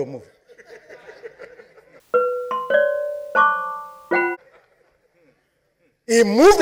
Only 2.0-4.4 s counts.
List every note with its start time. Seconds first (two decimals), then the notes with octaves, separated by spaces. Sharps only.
2.14 B4
2.51 C6
2.70 C#5 D5
3.35 C5 A5 C#6 D6
4.11 F4 C5 F#5 G5 B5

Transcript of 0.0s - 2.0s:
don't move?